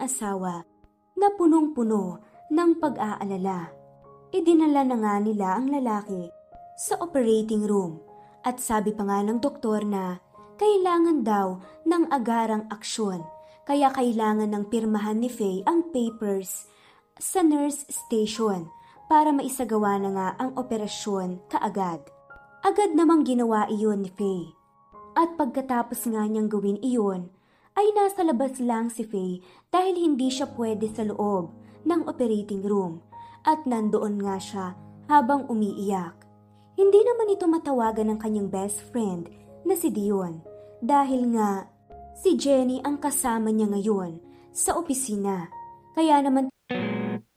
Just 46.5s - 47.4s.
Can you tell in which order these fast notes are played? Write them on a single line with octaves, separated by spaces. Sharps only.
B3 F#3 A#2 G#3